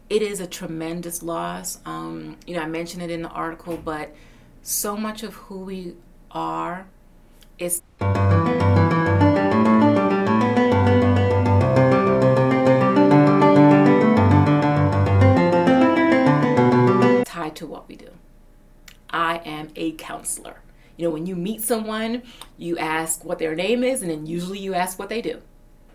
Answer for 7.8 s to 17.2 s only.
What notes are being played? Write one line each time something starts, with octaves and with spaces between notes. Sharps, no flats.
G2
G2
E3
B3
G2
E3
E3
G2
D4
G3
A2
A2
D4
G3
G3
A2
B3
B3
G2
B3
G2
B3
G2
G2
C2
C3
G3
C2
C3
C3
C4
C3
G3
D4
D3
G3
D4
D3
G3
B3
A3
G2
D3
D3
D3
G2
G2
G2
C4
F3
F3
C4
E4
E4
C4
D3
B3
B2
B2
G3
B3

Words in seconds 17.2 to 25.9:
tied to what we do. I am a counselor. You know, when you meet someone, you ask what their name is, and then usually you ask what they do.